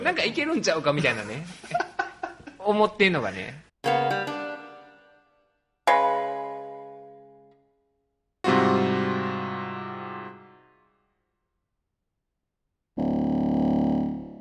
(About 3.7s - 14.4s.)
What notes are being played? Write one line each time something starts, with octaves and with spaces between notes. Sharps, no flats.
C#3 A#3 B3
G3
D4
C#3 G#3 B4
G#2 C3 G3 C4 F4 F#4
D1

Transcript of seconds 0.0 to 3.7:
なんかいけるんちゃうかみたいなね。思ってんのがね。